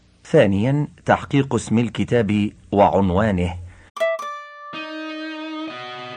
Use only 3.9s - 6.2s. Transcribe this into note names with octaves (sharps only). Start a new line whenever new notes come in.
E5 D6
D5 D6
D#4
F#4 D#5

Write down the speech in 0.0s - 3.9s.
ثانيا تحقيق اسم الكتاب وعنوانه.